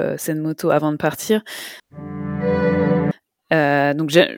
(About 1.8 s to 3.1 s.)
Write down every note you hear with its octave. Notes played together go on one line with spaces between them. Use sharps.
F2 D3 G3
B4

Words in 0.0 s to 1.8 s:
cette moto avant de partir.